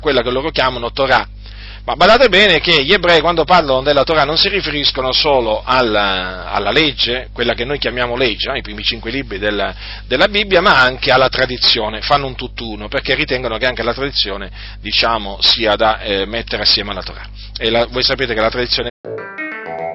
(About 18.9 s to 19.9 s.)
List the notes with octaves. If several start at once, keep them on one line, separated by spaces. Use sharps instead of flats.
A1
G3
D#4
A3
E2
E2